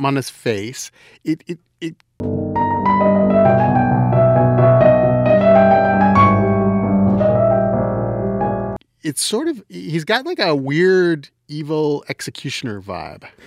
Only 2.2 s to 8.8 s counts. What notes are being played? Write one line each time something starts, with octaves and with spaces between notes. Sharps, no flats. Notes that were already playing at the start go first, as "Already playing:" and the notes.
Already playing: G1 D#3 G3
D#3
G1 A#5
A#5
G2
B5
G2 D#5
D#5
G1
E5
B2 G5
G#5
B1
G5
B1
B2 E5
B2 G#5
B2 E5
B1 D#5
B2
G2 D#5
E5
G2
G5
G2 G5
G5
G2
G#5
G#1 C#6
G3
G3
G2
A#1
D#5
A#2
E5
G3 G5
A#1
A#2
G3
A#2 G#5